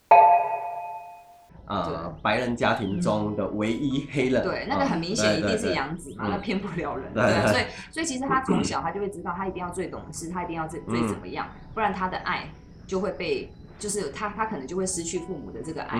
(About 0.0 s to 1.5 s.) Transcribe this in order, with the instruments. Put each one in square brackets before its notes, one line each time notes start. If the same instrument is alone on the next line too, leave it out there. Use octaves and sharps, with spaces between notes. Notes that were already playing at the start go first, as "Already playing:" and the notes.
[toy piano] F5 A5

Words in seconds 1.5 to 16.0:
呃白人家庭中的唯一黑人，对，那个很明显一定是羊，养子嘛，嗯。那骗不了人。对。所以所以其实他从小他就会知道，他一定要最懂事，他一定要最最嗯。怎么样，不然他的爱就会被，就是他他可能就会失去父母的这个爱。